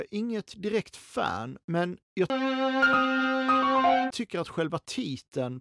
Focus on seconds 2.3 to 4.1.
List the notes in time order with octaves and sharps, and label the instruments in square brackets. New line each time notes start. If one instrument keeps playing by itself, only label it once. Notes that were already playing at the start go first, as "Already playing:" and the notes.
Already playing: [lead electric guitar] C4
[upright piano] F6
[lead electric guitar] C4 [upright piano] D#6
[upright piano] D#6
C#6
C6
F5
F#5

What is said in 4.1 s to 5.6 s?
tycker att själva titeln